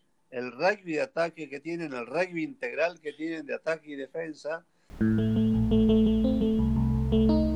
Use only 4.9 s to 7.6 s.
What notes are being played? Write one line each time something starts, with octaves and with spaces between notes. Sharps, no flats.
A2
A3
A3
A#1
A3
A3
A3
C4
A3
C2
C2
C2
A3
D#4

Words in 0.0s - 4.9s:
el rugby de ataque que tienen, el rugby integral que tienen de ataque y defensa,